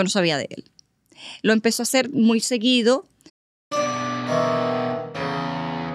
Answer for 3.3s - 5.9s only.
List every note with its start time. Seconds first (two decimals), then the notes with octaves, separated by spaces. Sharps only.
3.72 B2 D4 D5
4.27 D#3 E3
5.15 E2 C#3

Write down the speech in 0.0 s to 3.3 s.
no sabía de él. Lo empezó a hacer muy seguido,